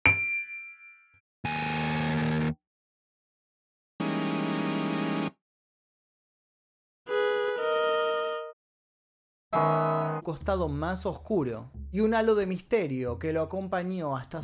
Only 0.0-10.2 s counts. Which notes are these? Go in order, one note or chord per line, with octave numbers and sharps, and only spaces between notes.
D7
D#2 G#5
E3 G3 G#3 A#3 C#4 D#4
G#4 B4
A#4 D#5
D#3 G#3 B3 C#4 E5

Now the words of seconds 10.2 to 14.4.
costado más oscuro y un halo de misterio que lo acompañó hasta